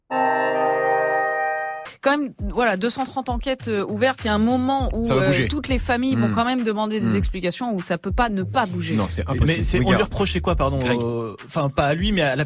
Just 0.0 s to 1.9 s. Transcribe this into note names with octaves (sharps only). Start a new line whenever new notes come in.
C3 D#3 C4 A5 A#5
D#5 G5